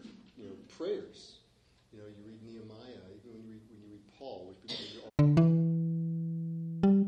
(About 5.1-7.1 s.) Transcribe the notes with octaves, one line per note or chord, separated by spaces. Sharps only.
D3
E3
G3